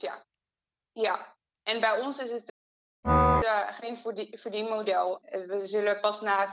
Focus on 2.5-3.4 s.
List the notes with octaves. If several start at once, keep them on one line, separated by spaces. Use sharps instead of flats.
D#2 B3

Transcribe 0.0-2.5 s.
ja. Ja, en bij ons is het